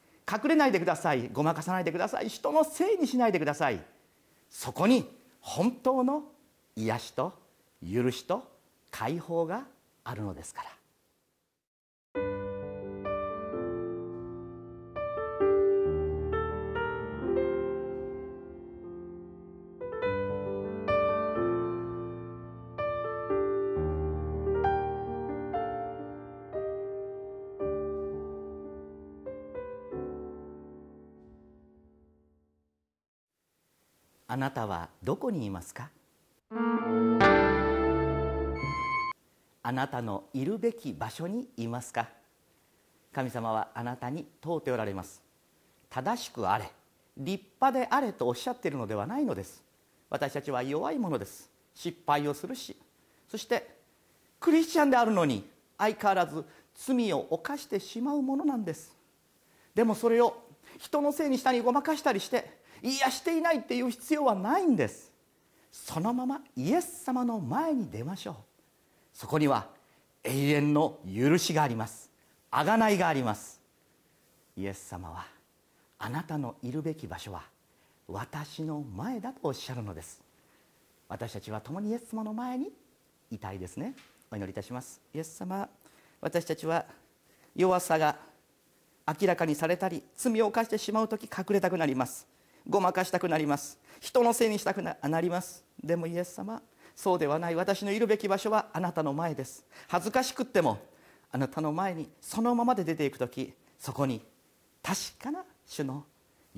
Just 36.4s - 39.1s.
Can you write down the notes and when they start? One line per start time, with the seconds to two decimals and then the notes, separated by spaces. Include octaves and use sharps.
36.52 A3 A#3
36.82 A2 A#3 A4
37.21 C#2 G3 D4 E4
38.58 C6 C#7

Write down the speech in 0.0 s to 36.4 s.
隠れないでください。ごまかさないでください。人のせいにしないでください。そこに本当の癒しと許しと解放があるのですから。あなたはどこにいますか？